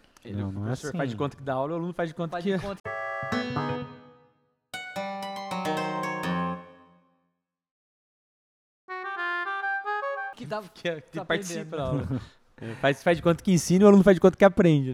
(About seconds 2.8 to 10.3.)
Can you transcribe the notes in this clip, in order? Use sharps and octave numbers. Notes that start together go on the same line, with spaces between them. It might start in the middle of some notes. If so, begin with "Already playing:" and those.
G4 A4 C#5 E5
A3 B3
D3 D#4 G#4
B4
F#5
G3
B5
C6
F#3
D#3
C5
C#5
F2
F#4
G4
F4
G4
G5
G#4
C#5
G5